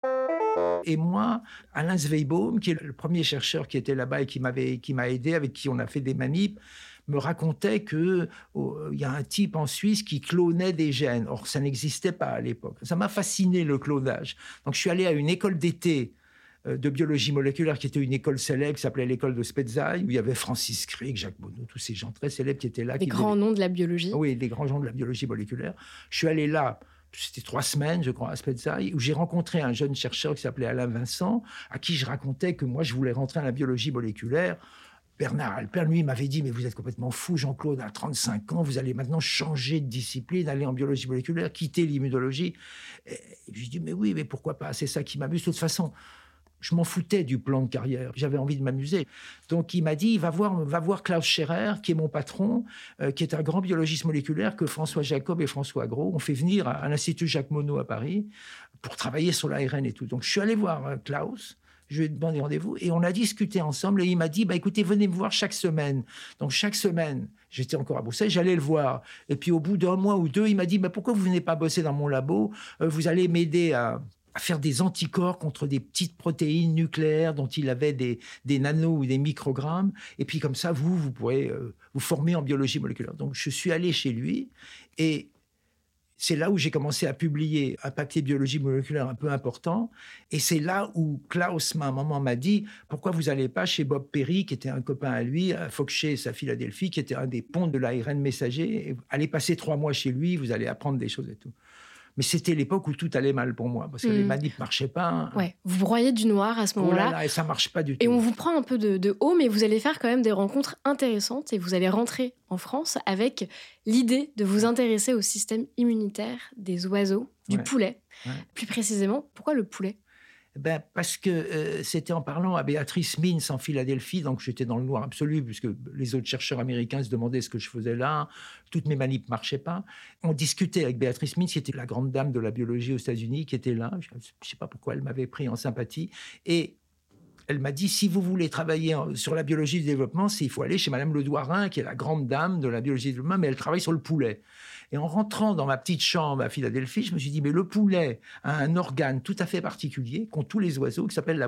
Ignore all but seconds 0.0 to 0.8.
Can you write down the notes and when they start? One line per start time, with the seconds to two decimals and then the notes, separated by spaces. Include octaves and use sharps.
0.04 C4
0.28 E4
0.40 A4
0.56 F2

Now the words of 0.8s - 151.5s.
Et moi, Alain Zweibaum, qui est le premier chercheur qui était là-bas et qui m'avait, qui m'a aidé, avec qui on a fait des manips, me racontait que oh, il y a un type en Suisse qui clonait des gènes. Or, ça n'existait pas à l'époque. Ça m'a fasciné le clonage. Donc, je suis allé à une école d'été euh, de biologie moléculaire qui était une école célèbre qui s'appelait l'école de Spezzaï, où il y avait Francis Crick, Jacques Monod, tous ces gens très célèbres qui étaient là. Les grands noms de la biologie. Oui, les grands noms de la biologie moléculaire. Je suis allé là c'était trois semaines, je crois, à Spezzaï, où j'ai rencontré un jeune chercheur qui s'appelait Alain Vincent, à qui je racontais que moi, je voulais rentrer à la biologie moléculaire. Bernard Alper, lui, m'avait dit, mais vous êtes complètement fou, Jean-Claude, à 35 ans, vous allez maintenant changer de discipline, aller en biologie moléculaire, quitter l'immunologie. Et, et je dis, mais oui, mais pourquoi pas C'est ça qui m'amuse. De toute façon, je m'en foutais du plan de carrière. J'avais envie de m'amuser. Donc il m'a dit, va voir, va voir Klaus Scherer, qui est mon patron, euh, qui est un grand biologiste moléculaire que François Jacob et François Gros ont fait venir à, l'Institut Jacques Monod à Paris pour travailler sur l'ARN et tout. Donc je suis allé voir euh, Klaus. Je lui ai demandé rendez-vous et on a discuté ensemble et il m'a dit, bah écoutez, venez me voir chaque semaine. Donc chaque semaine, j'étais encore à Bruxelles, j'allais le voir. Et puis au bout d'un mois ou deux, il m'a dit, bah pourquoi vous venez pas bosser dans mon labo? Euh, Vous allez m'aider à faire des anticorps contre des petites protéines nucléaires dont il avait des, des nanos ou des microgrammes. Et puis comme ça, vous, vous pourrez euh, vous former en biologie moléculaire. Donc je suis allé chez lui et c'est là où j'ai commencé à publier un papier biologie moléculaire un peu important. Et c'est là où Klaus, ma maman, m'a dit pourquoi vous n'allez pas chez Bob Perry, qui était un copain à lui, à Foxché, sa Philadelphie, qui était un des ponts de l'ARN messager. allez passer trois mois chez lui, vous allez apprendre des choses et tout. Mais c'était l'époque où tout allait mal pour moi, parce que les hmm. manips marchaient pas. Hein. Ouais. Vous broyez du noir à ce oh moment-là. et ça marche pas du tout. Et on vous prend un peu de, haut, mais vous allez faire quand même des rencontres intéressantes et vous allez rentrer en France avec l'idée de vous intéresser au système immunitaire des oiseaux, du poulet. Plus précisément, pourquoi le poulet? Ben, Parce que euh, c'était en parlant à Béatrice Mins en Philadelphie, donc j'étais dans le noir absolu, puisque les autres chercheurs américains se demandaient ce que je faisais là, toutes mes manips marchaient pas. On discutait avec Béatrice Mins, qui était la grande dame de la biologie aux États-Unis, qui était là, je ne sais pas pourquoi elle m'avait pris en sympathie, et elle m'a dit si vous voulez travailler sur la biologie du développement, il faut aller chez Madame Le Douarin, qui est la grande dame de la biologie du développement, mais elle travaille sur le poulet. Et en rentrant dans ma petite chambre à Philadelphie, je me suis dit, mais le poulet a un organe tout à fait particulier qu'ont tous les oiseaux, qui s'appelle la